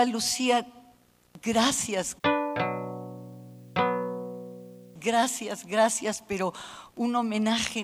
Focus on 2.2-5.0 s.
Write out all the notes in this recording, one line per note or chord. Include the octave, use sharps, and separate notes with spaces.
D4 B4
B2 F#3
F#3 B3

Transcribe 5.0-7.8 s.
gracias, gracias, pero un homenaje